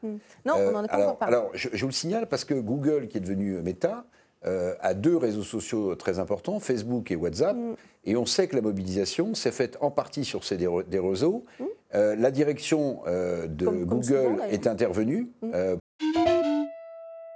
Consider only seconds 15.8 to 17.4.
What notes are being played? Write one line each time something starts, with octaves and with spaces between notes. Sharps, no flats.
D#4
E4 F5
F4 E5
D4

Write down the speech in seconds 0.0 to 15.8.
Mm. Non, on n'en a pas alors, encore parlé. Alors, je, je, vous le signale parce que Google, qui est devenu Meta, euh, à deux réseaux sociaux très importants, Facebook et WhatsApp. Mm. Et on sait que la mobilisation s'est faite en partie sur ces des réseaux. Mm. Euh, la direction euh, de Google est intervenue mm.